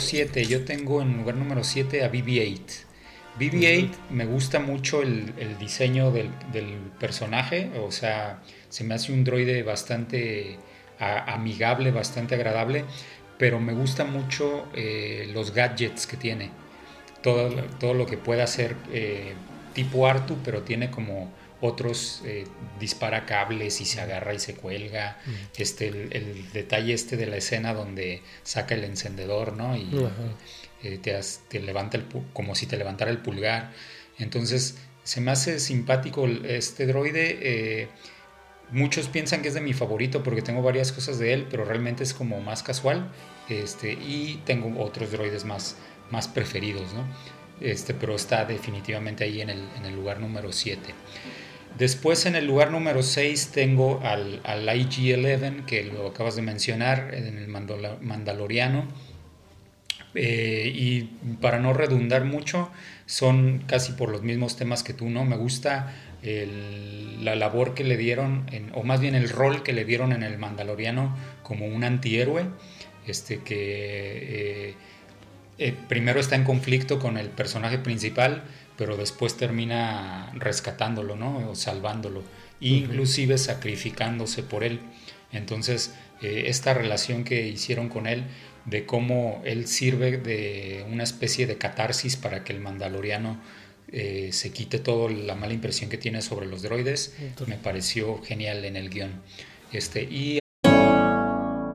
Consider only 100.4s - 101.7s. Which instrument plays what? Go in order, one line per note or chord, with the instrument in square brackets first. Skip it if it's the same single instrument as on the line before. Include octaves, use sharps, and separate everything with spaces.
[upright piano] A1 A2 E3 G3 B3 [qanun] C#4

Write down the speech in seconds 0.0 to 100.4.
7, yo tengo en lugar número 7 a BB-8. BB-8 me gusta mucho el, diseño del, del, personaje, o sea, se me hace un droide bastante amigable, bastante agradable, pero me gusta mucho eh, los gadgets que tiene. Todo, todo lo que pueda hacer eh, tipo Artu, pero tiene como otros eh, dispara cables y se agarra y se cuelga. Este, el, detalle este de la escena donde saca el encendedor, ¿no? Y te, levanta el, como si te levantara el pulgar. Entonces, se me hace simpático este droide Muchos piensan que es de mi favorito porque tengo varias cosas de él, pero realmente es como más casual. Este, y tengo otros droides más, más preferidos, ¿no? Este, pero está definitivamente ahí en el, lugar número 7. Después en el lugar número 6 tengo al, al IG-11, que lo acabas de mencionar, en el Mandaloriano. Eh, y para no redundar mucho, son casi por los mismos temas que tú, ¿no? Me gusta la labor que le dieron, o más bien el rol que le dieron en el Mandaloriano como un antihéroe, este que eh, eh, primero está en conflicto con el personaje principal, pero después termina rescatándolo, ¿no? O salvándolo, inclusive sacrificándose por él. Entonces, esta relación que hicieron con él de cómo él sirve de una especie de catarsis para que el mandaloriano eh, se quite toda la mala impresión que tiene sobre los droides. Me pareció genial en el guion. Este, y